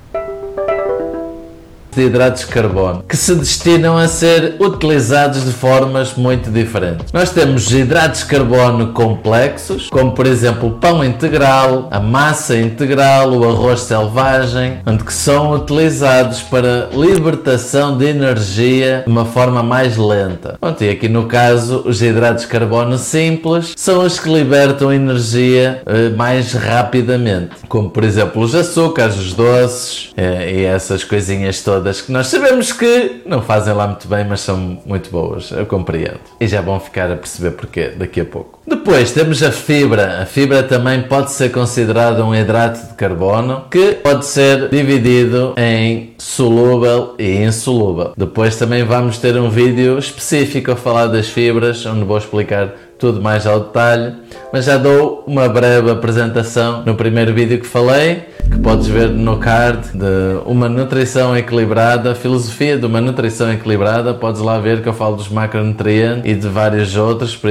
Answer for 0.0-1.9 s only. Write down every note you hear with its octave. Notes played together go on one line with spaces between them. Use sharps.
G4 E5
G4
G4
G4 D5
E5
G4
D5
G4 B4
E4
E4